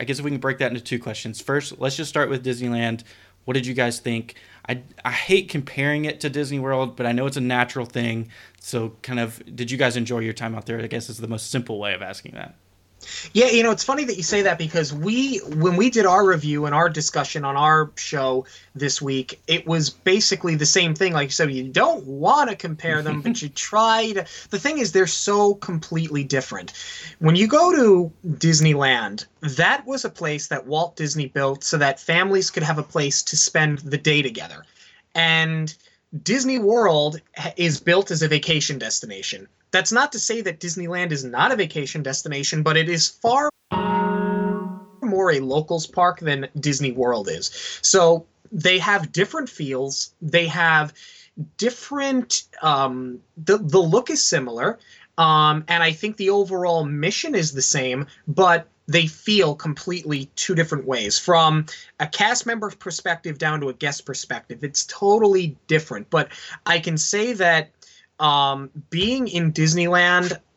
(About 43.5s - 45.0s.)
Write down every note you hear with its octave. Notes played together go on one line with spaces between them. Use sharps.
F#3 G#3 A#5